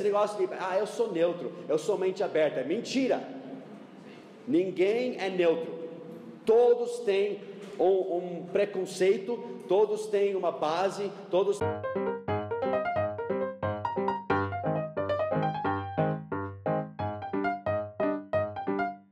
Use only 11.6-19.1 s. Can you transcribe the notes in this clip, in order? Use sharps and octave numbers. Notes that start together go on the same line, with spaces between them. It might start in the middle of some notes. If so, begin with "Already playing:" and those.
G#2 A#4
C5
G3 C4
A#4
G#2 G#4
A#4
G3 C4
D#5
F5
G#2 D#5
A#4
G3 C4
C5
G#2 C5
A#5
G3 C4
A#5
G2 G5
F5
D#3 G#3 C4
D#5
G2 D5
D5
D#5
D#3 G#3 C4
G5
G#5
G2 G5
D#3 G#3 C4
G2
D#3 G#3 C4
G#2 G#5
G5
G3 D4
F5
G#2 D#5
G3 D4 D#5
G#2 D#5
G5
G3 D4
F5